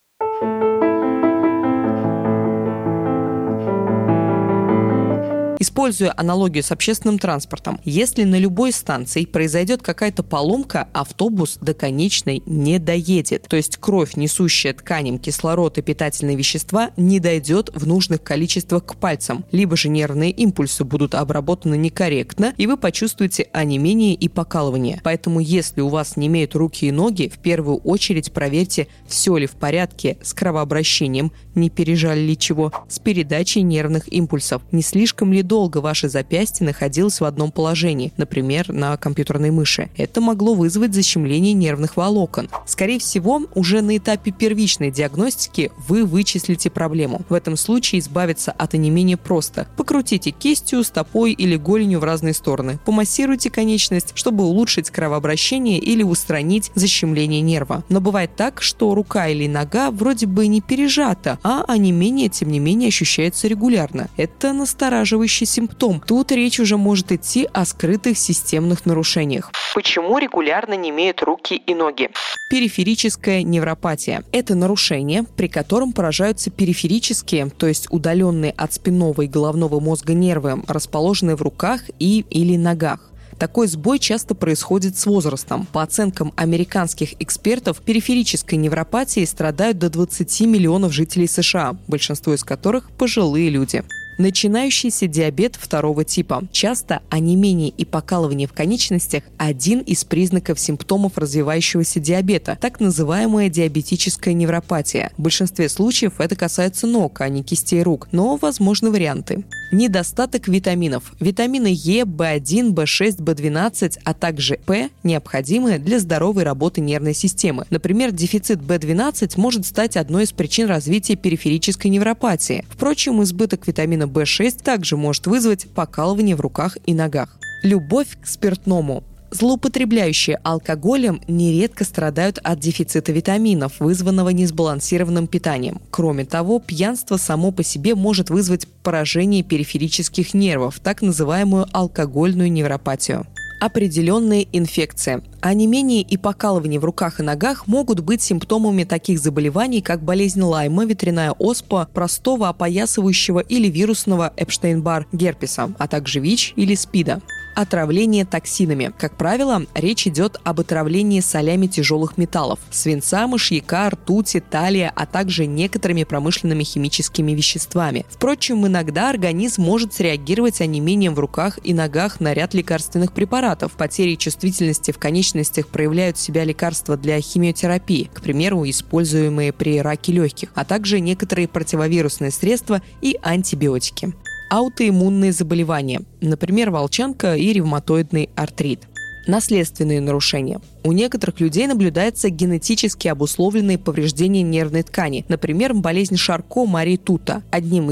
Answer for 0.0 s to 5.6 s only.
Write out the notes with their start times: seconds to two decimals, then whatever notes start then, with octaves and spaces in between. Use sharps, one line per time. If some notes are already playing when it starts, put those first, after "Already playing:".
0.21 A4
0.42 A3
0.61 A4
0.82 E4
1.02 C4
1.23 E4
1.43 E4
1.63 C4
1.84 A2
2.04 E3
2.25 A2
2.44 A2
2.65 A3
2.86 E3
3.06 C4
3.27 C4
3.47 A2
3.67 G3
3.87 A2
4.08 E3
4.28 G3
4.49 G3
4.69 A2
4.90 C4
5.10 D4
5.30 D4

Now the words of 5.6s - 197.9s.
Используя аналогию с общественным транспортом, если на любой станции произойдет какая-то поломка, автобус до конечной не доедет. То есть кровь, несущая тканям кислород и питательные вещества, не дойдет в нужных количествах к пальцам. Либо же нервные импульсы будут обработаны некорректно, и вы почувствуете онемение и покалывание. Поэтому если у вас не имеют руки и ноги, в первую очередь проверьте, все ли в порядке с кровообращением, не пережали ли чего, с передачей нервных импульсов, не слишком ли долго ваше запястье находилось в одном положении, например, на компьютерной мыши. Это могло вызвать защемление нервных волокон. Скорее всего, уже на этапе первичной диагностики вы вычислите проблему. В этом случае избавиться от онемения просто. Покрутите кистью, стопой или голенью в разные стороны. Помассируйте конечность, чтобы улучшить кровообращение или устранить защемление нерва. Но бывает так, что рука или нога вроде бы не пережата, а онемение, тем не менее, ощущается регулярно. Это настораживающий симптом. Тут речь уже может идти о скрытых системных нарушениях. Почему регулярно не имеют руки и ноги? Периферическая невропатия– это нарушение, при котором поражаются периферические, то есть удаленные от спинного и головного мозга нервы, расположенные в руках и или ногах. Такой сбой часто происходит с возрастом. По оценкам американских экспертов, периферической невропатией страдают до 20 миллионов жителей США, большинство из которых пожилые люди. Начинающийся диабет второго типа. Часто онемение и покалывание в конечностях– один из признаков симптомов развивающегося диабета, так называемая диабетическая невропатия. В большинстве случаев это касается ног, а не кистей рук, но возможны варианты. Недостаток витаминов. Витамины Е, В1, В6, В12, а также П необходимы для здоровой работы нервной системы. Например, дефицит В12 может стать одной из причин развития периферической невропатии. Впрочем, избыток витамина В6 также может вызвать покалывание в руках и ногах. Любовь к спиртному. Злоупотребляющие алкоголем нередко страдают от дефицита витаминов, вызванного несбалансированным питанием. Кроме того, пьянство само по себе может вызвать поражение периферических нервов, так называемую алкогольную невропатию определенные инфекции. А и покалывание в руках и ногах могут быть симптомами таких заболеваний, как болезнь Лайма, ветряная оспа, простого опоясывающего или вирусного Эпштейн-Бар герпеса, а также ВИЧ или СПИДа отравление токсинами. Как правило, речь идет об отравлении солями тяжелых металлов– свинца, мышьяка, ртути, талия, а также некоторыми промышленными химическими веществами. Впрочем, иногда организм может среагировать онемением в руках и ногах на ряд лекарственных препаратов. Потери чувствительности в конечностях проявляют себя лекарства для химиотерапии, к примеру, используемые при раке легких, а также некоторые противовирусные средства и антибиотики аутоиммунные заболевания, например, волчанка и ревматоидный артрит. Наследственные нарушения. У некоторых людей наблюдается генетически обусловленные повреждения нервной ткани, например, болезнь Шарко Мари Тута, одним